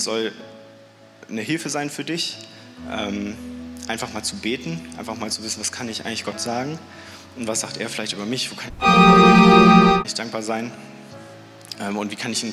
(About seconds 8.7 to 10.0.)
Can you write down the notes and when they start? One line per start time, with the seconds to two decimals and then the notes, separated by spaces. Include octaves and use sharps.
8.81 F3 F#3 A3 A#3 G4 D#6